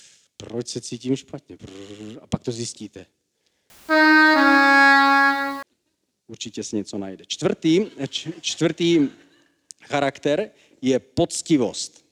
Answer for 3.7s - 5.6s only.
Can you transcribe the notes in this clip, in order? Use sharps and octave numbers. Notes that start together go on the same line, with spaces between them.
D#4
C#4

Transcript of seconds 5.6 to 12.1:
Určitě se něco najde. Čtvrtý, čtvrtý charakter je poctivost.